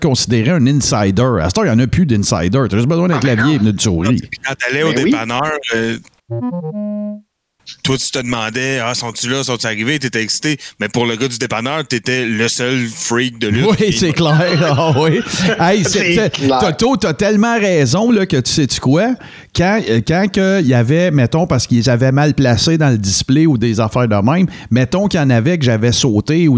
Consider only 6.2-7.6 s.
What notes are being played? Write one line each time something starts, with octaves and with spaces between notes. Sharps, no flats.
A#2
B3
F3
D#3
G#3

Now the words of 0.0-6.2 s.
considérer un insider. À ce temps, il n'y en a plus d'insider. Tu as juste besoin d'un clavier et d'une souris. Quand t'allais au Ben oui. dépanneur, euh,